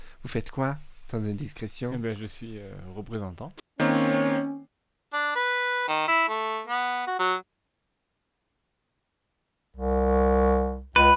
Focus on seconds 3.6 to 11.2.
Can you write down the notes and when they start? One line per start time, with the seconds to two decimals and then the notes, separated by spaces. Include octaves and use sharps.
3.80 D#3 A#3 C4 C#4 C#5
5.13 D4
5.36 B4
5.88 D#3
6.08 E4
6.28 A3
6.68 B3
7.07 F#4
7.19 F#3
9.77 C2
10.96 C#2 B4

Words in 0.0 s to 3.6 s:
Vous faites quoi Sans indiscrétion Eh ben, je suis euh, représentant.